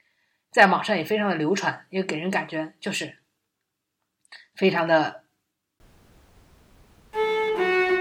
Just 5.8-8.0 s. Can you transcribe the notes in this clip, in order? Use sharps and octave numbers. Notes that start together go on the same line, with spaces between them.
A4
F#4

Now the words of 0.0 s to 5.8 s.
在网上也非常的流传，也给人感觉就是非常的